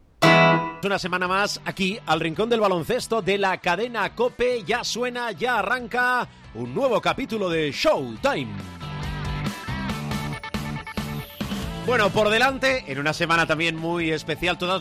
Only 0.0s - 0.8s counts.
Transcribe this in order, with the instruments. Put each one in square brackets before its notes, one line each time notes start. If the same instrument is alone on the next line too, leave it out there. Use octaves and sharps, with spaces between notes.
[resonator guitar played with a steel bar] G2 E3 G#3 B3 E4